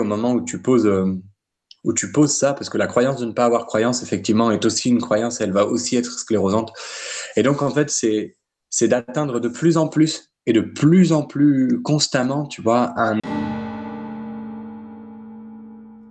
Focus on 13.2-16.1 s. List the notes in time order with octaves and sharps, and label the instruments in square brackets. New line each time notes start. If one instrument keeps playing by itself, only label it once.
[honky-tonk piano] F#1 A2 D4